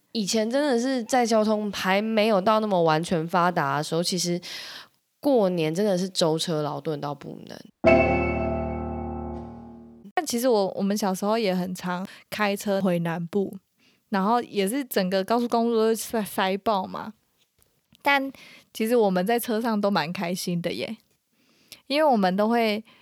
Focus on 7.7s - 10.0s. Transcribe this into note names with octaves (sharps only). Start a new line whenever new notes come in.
D#1 C4 E5 C#7 E7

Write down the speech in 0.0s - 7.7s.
以前真的是在交通还没有到那么完全发达的时候，其实过年真的是舟车劳顿到不能。